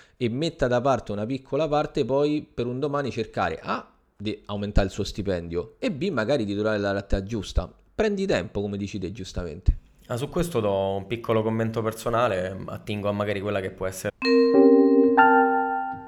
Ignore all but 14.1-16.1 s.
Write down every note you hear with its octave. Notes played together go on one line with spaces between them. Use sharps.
C4 A#4
C#4 G4
G5 A5 F6